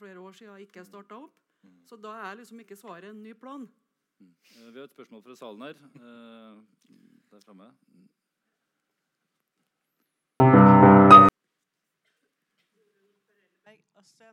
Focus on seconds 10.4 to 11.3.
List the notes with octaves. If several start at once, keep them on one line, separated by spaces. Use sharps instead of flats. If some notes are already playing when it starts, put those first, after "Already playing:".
Already playing: C3
G2
G2
D#6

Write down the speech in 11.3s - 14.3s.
Altså,